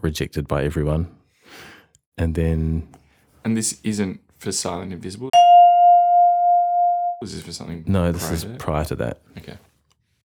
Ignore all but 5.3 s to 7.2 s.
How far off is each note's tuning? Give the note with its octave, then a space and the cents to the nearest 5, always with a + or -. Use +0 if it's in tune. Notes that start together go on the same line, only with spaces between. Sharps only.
F5 +10